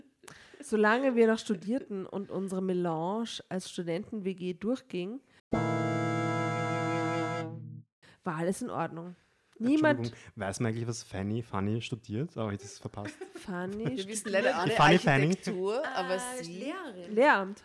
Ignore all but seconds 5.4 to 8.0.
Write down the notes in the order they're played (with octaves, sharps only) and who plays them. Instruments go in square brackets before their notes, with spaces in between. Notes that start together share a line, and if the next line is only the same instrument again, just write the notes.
[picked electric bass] A#2 D#3 A3 [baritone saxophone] E3 [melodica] E4 F5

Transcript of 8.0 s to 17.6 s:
war alles in Ordnung. Niemand. Entschuldigung, weiß man eigentlich, was Fanny, Fanny studiert? Aber ich das verpasst. Fanny. Wir wissen leider alle Fanny Fanny? Architektur, aber Ah, sie... Lehrerin. Lehramt.